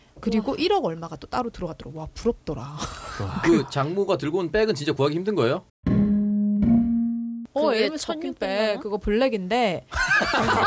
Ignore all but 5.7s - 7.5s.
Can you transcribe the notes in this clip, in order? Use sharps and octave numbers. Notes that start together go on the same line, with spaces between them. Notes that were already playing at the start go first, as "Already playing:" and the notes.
G#3
A#3